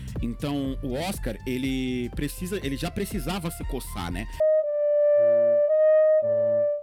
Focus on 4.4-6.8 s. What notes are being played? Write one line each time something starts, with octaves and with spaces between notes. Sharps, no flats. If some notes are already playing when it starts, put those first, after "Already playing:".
Already playing: D#5
D5
A#2
D#5
A2 D5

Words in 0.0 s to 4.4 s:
Então, o Oscar, ele precisa, ele já precisava se coçar, né?